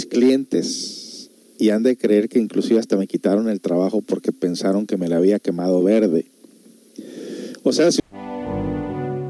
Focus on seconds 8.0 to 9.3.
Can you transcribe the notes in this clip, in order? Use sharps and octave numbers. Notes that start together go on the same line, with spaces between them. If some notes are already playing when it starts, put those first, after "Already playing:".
G2 B3 D4
G1 A#2 D#3
C#3 G#3 F#4